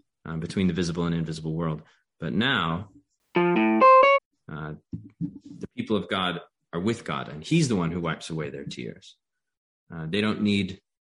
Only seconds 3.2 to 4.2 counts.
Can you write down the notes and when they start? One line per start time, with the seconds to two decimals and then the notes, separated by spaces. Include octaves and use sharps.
3.36 F3
3.56 A2
3.82 C5
4.03 C#5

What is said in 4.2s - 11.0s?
uh, the people of God are with God, and He's the one who wipes away their tears. Uh, they don't need